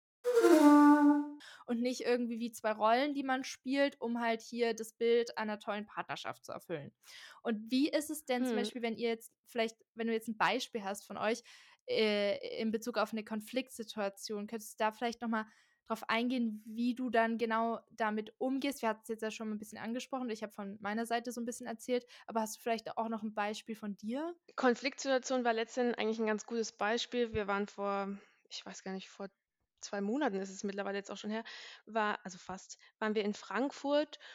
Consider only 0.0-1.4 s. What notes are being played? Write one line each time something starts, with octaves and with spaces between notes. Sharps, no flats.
B4
A#4
F4
D#4
D4